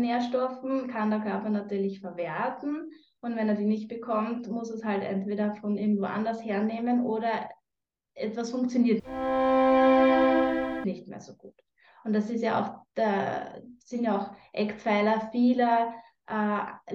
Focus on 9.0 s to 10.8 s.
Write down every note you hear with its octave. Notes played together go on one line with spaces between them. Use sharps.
C4 E4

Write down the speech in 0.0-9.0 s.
Nährstoffen, kann der Körper natürlich verwerten. Und wenn er die nicht bekommt, muss es halt entweder von irgendwo anders hernehmen oder etwas funktioniert